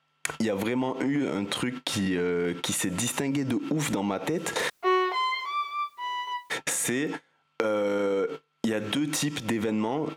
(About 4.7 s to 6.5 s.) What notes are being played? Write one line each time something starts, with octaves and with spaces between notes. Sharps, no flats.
F#4
C6
D6
B5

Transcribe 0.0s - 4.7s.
il y a vraiment eu un truc qui, euh, qui s'est distingué de ouf dans ma tête.